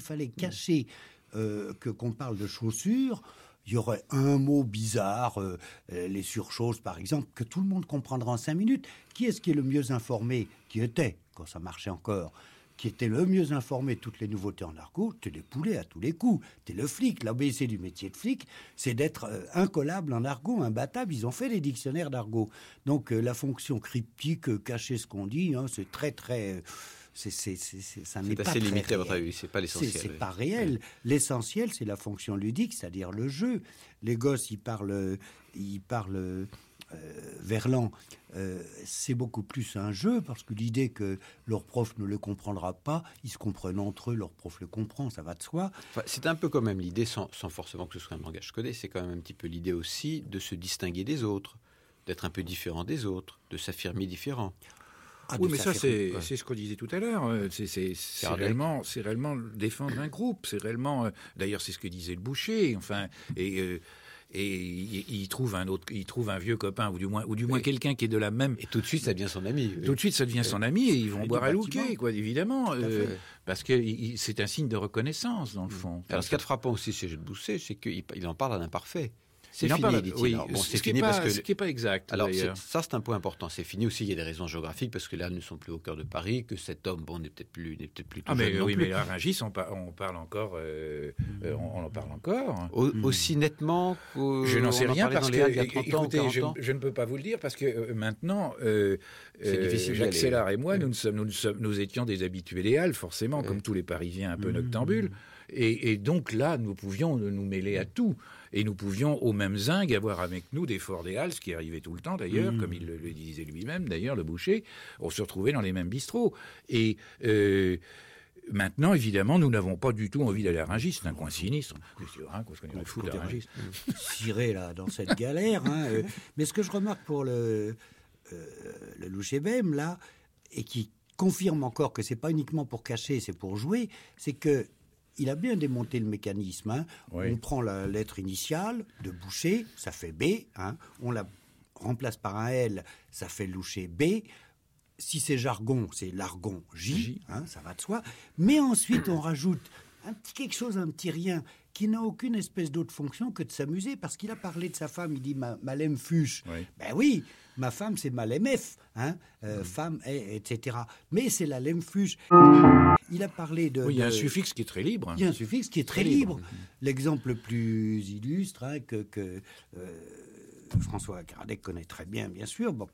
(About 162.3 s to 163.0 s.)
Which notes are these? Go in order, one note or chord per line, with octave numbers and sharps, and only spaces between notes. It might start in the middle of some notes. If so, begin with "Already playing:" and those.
Already playing: F3 D#6
D3
F2